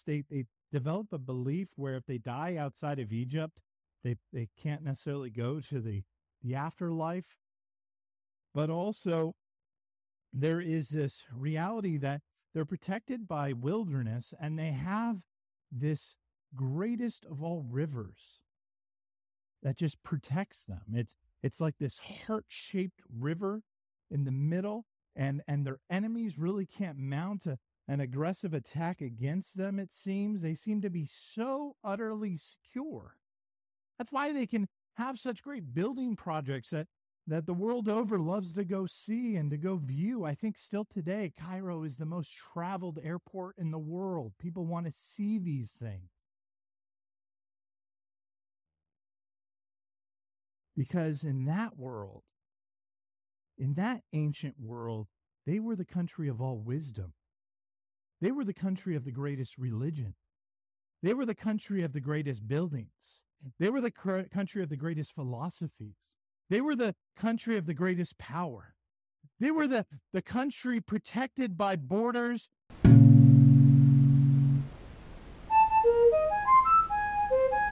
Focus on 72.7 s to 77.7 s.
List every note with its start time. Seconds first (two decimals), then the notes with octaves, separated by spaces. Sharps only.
72.85 A#2 C#3
75.49 A5
75.69 A5
75.83 A#4
76.11 D#5
76.30 G#5
76.46 C6
76.64 E6
76.89 G#5
77.30 C5
77.51 G#5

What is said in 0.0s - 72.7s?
They they develop a belief where if they die outside of Egypt, they they can't necessarily go to the the afterlife. But also there is this reality that they're protected by wilderness and they have this greatest of all rivers that just protects them. It's it's like this heart-shaped river in the middle and and their enemies really can't mount a, an aggressive attack against them it seems they seem to be so utterly secure that's why they can have such great building projects that that the world over loves to go see and to go view. I think still today, Cairo is the most traveled airport in the world. People want to see these things. Because in that world, in that ancient world, they were the country of all wisdom. They were the country of the greatest religion. They were the country of the greatest buildings. They were the country of the greatest philosophies. They were the country of the greatest power. They were the, the country protected by borders